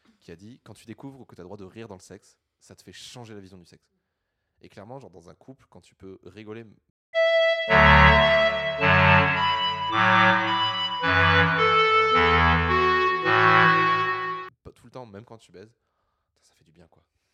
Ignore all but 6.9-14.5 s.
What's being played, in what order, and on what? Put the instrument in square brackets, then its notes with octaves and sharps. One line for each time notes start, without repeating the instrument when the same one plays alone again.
[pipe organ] E5
D2 D3 F#3 E5
F#2 D3 F#3 A5
B5
A2 F#3 D6
B5
F#2 E3 B4
A4
E2 E3
F#4
A2 E3 F#4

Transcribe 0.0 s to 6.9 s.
qui a dit quand tu découvres que tu as le droit de rire dans le sexe, ça te fait changer la vision du sexe. Et clairement, genre dans un couple, quand tu peux rigoler